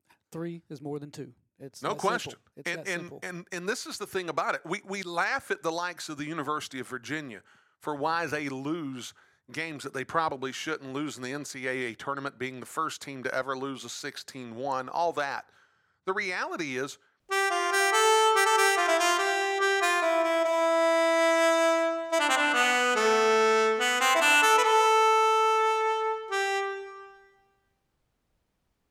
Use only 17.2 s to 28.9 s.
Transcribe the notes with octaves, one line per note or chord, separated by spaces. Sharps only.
G4
F4
G4
A4
G4
A4
G4
F4
E4
F4
G4
G4
F4
E4
E4
E4
E4
D4
C4
D4
B3
A3
B3
C4
E4
D4
A4
B4
A4
G4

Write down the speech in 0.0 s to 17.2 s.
Three is more than two. It's No question. It's And, and, and, and this is the thing about it. We, we laugh at the likes of the University of Virginia for why they lose games that they probably shouldn't lose in the NCAA tournament, being the first team to ever lose a 16 1, all that. The reality is,